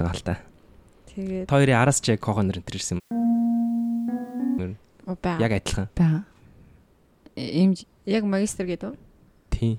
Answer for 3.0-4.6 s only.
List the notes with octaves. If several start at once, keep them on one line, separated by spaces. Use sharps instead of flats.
A#3
B3
C#4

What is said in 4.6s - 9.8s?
юм уу? баа. Яг адилхан. Баа. MJ яг магистр гэдэг үү? Тийм.